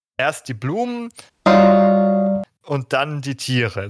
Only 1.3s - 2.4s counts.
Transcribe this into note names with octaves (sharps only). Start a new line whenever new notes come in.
F#3 G3 D#4 F4 D5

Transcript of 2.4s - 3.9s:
und dann die Tiere.